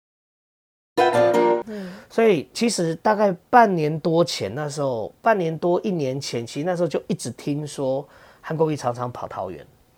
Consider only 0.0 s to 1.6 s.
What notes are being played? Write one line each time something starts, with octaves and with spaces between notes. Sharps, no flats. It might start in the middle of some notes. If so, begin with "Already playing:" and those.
F4 B4 E5 F#5 G5
F2 F3 A3 D5 F5 A5
F3 G3 A#3 D4 A#4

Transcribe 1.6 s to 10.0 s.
嗯。所以其实大概半年多前，那时候半年多一年前，其实那时候就一直听说韩国瑜常常跑桃园，